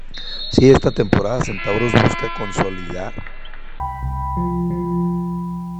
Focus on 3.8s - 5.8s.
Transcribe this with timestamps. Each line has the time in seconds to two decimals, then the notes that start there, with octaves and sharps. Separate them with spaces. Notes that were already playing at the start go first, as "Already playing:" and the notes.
Already playing: C2 G5 B5
4.03 C2
4.37 F3
4.70 F3